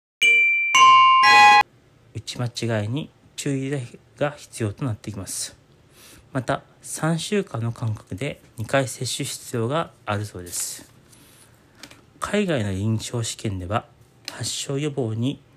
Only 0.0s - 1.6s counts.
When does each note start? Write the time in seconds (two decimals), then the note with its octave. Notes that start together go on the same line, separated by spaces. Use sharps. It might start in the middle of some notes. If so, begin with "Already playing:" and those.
0.22 D7 F#7
0.75 C6 C#7 F7
1.24 G#5 B6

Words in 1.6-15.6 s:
打ち間違いに注意が必要となってきます。また3週間の間隔で2回接種必要があるそうです。海外の臨床試験では発症予防に